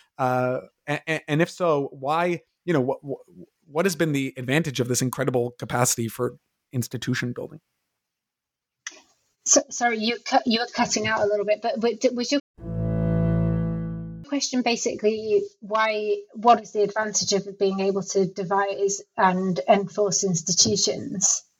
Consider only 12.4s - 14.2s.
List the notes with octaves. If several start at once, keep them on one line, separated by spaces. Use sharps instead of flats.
A1 E3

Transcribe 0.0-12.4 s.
Uh, and, and, if so, why? You know, what what has been the advantage of this incredible capacity for institution building? So, sorry, you cut, you were cutting out a little bit, but, but was your